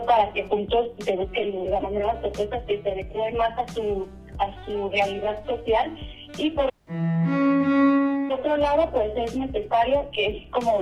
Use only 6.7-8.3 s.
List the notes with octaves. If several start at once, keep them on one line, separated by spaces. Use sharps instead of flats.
E3
C#4
C#4